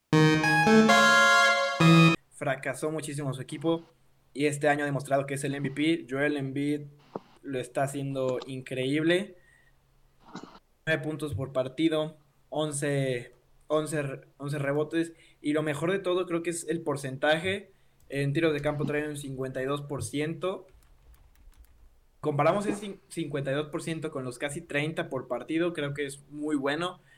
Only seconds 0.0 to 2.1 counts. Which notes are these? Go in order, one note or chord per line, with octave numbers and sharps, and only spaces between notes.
D#3
G#5
A3
C#5 F5 C6
E3 D#6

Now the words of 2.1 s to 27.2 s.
fracasó muchísimo su equipo, y este año ha demostrado que es el MVP. Joel Embiid lo está haciendo increíble. 9 puntos por partido, 11 11, 11 rebotes. Y lo mejor de todo creo que es el porcentaje. En tiros de campo trae un 52%. Comparamos ese 52% con los casi 30 por partido, creo que es muy bueno.